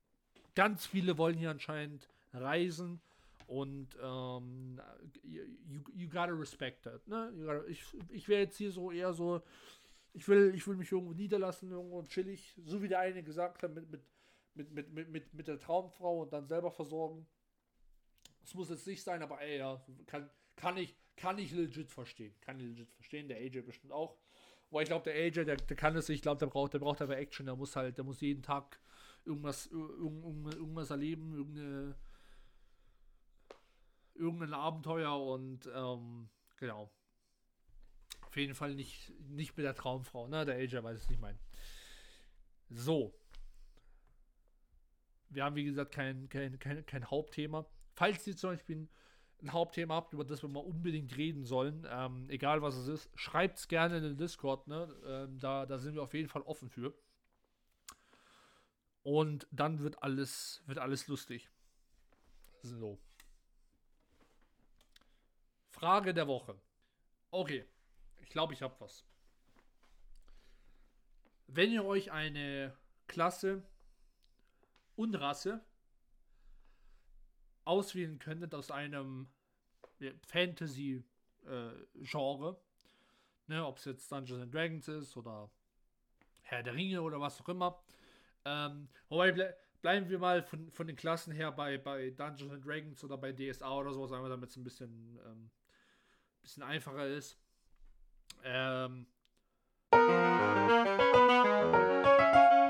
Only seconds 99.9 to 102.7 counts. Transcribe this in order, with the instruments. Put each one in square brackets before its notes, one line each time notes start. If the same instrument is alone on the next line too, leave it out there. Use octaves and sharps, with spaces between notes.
[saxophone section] B3 [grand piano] A#4
[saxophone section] F3
B3
G#2
G3
A#3
G3
[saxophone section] C#4 [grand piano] B4
[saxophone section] B3 [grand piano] B4
[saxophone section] B3
G#3
E2
[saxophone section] F#3 [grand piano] A#4
[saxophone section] C#4
[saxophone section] C#4 [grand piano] C#5
[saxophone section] C#4 [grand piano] E5
[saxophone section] C#4 [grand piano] F5
[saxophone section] C#4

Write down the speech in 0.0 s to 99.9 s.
Ganz viele wollen hier anscheinend reisen und ähm, you, you gotta respect that. Ne? Gotta, ich ich wäre jetzt hier so eher so, ich will, ich will mich irgendwo niederlassen, irgendwo chillig, so wie der eine gesagt hat, mit, mit, mit, mit, mit, mit, der Traumfrau und dann selber versorgen. Es muss jetzt nicht sein, aber ey, ja, kann, kann, ich, kann ich legit verstehen. Kann ich legit verstehen, der AJ bestimmt auch. Weil ich glaube, der AJ, der, der kann es, ich glaube, der braucht, der braucht aber Action, der muss halt, der muss jeden Tag irgendwas, irgendwas, irgendwas erleben, irgendeine irgendein Abenteuer und ähm, genau. Auf jeden Fall nicht, nicht mit der Traumfrau, ne? Der AJ weiß es nicht mein. So. Wir haben, wie gesagt, kein, kein, kein, kein Hauptthema. Falls ihr zum Beispiel ein, ein Hauptthema habt, über das wir mal unbedingt reden sollen, ähm, egal was es ist, schreibt es gerne in den Discord, ne? Ähm, da, da sind wir auf jeden Fall offen für. Und dann wird alles, wird alles lustig. So. Frage der Woche. Okay, ich glaube, ich habe was. Wenn ihr euch eine Klasse und Rasse auswählen könntet aus einem Fantasy-Genre, äh, ne, ob es jetzt Dungeons and Dragons ist oder Herr der Ringe oder was auch immer. Ähm, wobei ble bleiben wir mal von, von den Klassen her bei, bei Dungeons and Dragons oder bei DSA oder sowas, einfach damit es ein bisschen, ähm, bisschen einfacher ist. Ähm,